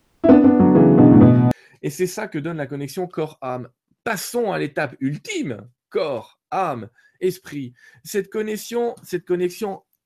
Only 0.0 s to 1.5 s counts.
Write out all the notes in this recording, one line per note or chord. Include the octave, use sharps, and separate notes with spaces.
E4
B3 D4
B3 D4
D3 F#3
C#3 E3
B2 D3
A2
B2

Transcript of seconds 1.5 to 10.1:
Et c'est ça que donne la connexion corps-âme. Passons à l'étape ultime, corps, âme, esprit. Cette connexion, cette connexion